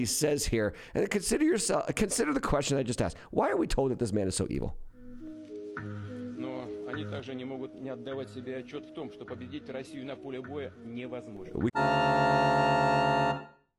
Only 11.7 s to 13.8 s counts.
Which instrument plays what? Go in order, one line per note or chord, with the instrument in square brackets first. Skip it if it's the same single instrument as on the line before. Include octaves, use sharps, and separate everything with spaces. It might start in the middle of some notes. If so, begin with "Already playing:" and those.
[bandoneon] D2 C#3 A5 A#5 F6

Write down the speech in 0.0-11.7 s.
he says here and consider yourself consider the question I just asked. Why are we told that this man is so evil? они также не могут не отдавать себе отчет в том, что победить Россию на поле боя невозможно. We